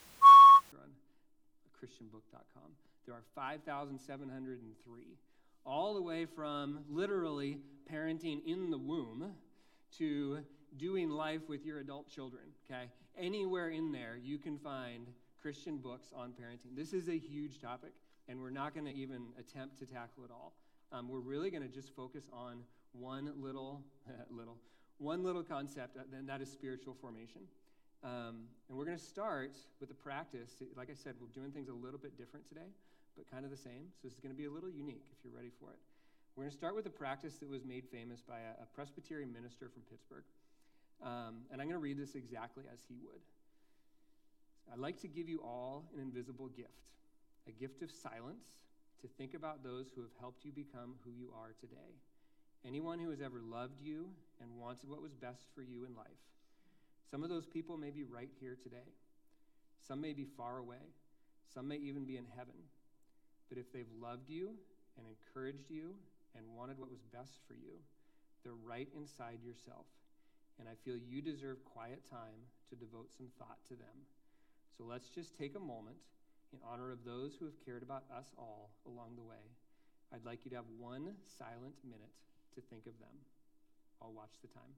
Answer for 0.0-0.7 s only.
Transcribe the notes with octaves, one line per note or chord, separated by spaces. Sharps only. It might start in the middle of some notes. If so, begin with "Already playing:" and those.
C#6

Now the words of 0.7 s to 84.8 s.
are on ChristianBook.com? There are 5,703 all the way from literally parenting in the womb to doing life with your adult children, okay? Anywhere in there, you can find Christian books on parenting. This is a huge topic, and we're not going to even attempt to tackle it all. Um, we're really going to just focus on one little, little, one little concept, uh, and that is spiritual formation. Um, and we're going to start with the practice. Like I said, we're doing things a little bit different today but kind of the same. So this is going to be a little unique if you're ready for it. We're going to start with a practice that was made famous by a, a Presbyterian minister from Pittsburgh. Um, and I'm going to read this exactly as he would. I'd like to give you all an invisible gift. a gift of silence to think about those who have helped you become who you are today. Anyone who has ever loved you and wanted what was best for you in life. Some of those people may be right here today. Some may be far away. Some may even be in heaven. But if they've loved you and encouraged you and wanted what was best for you, they're right inside yourself. And I feel you deserve quiet time to devote some thought to them. So let's just take a moment in honor of those who have cared about us all along the way. I'd like you to have one silent minute to think of them. I'll watch the time.